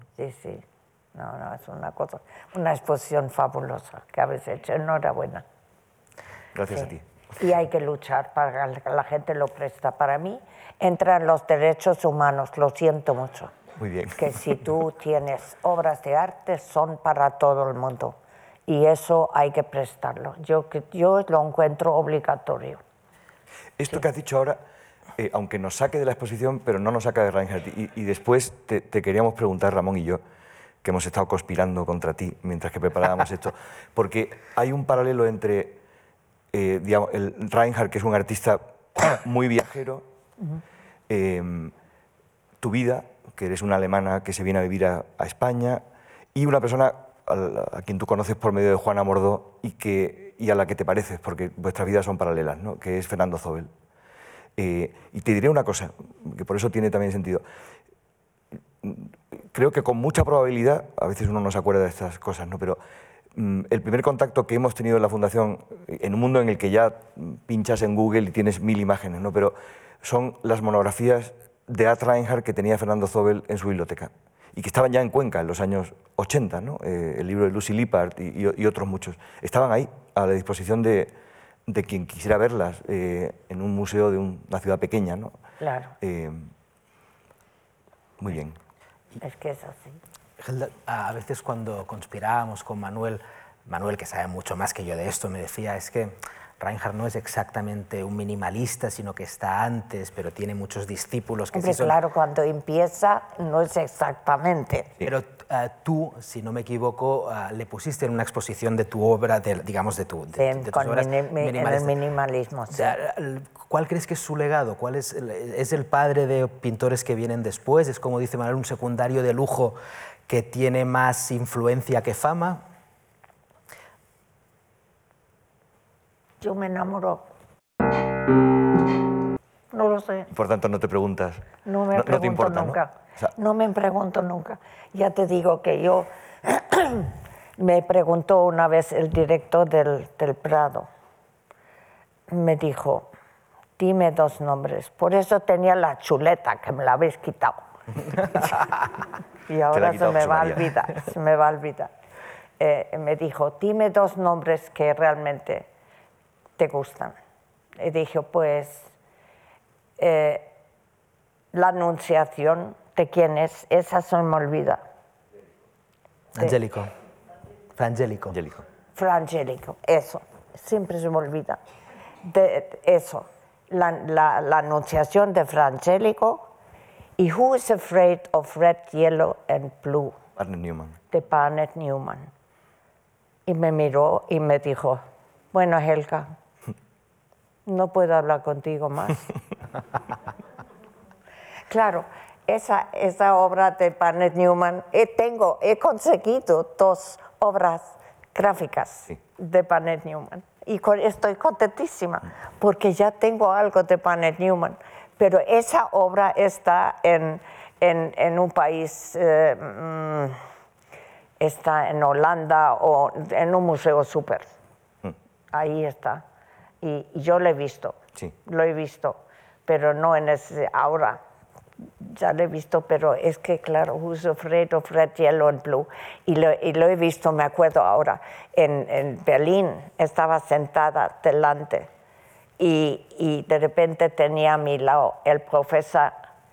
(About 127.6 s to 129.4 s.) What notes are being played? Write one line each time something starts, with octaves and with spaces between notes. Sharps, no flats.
C2
C3
F#3